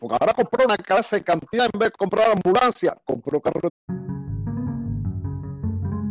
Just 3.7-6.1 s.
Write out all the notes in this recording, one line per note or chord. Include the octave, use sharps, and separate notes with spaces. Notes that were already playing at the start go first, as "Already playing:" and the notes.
C#3 F#3
C#3
G#1
C#3 A#3
B3
C#3 A#3
G#1
F#2
C#3
C#3
F#2 A3
C#3 G3
G#3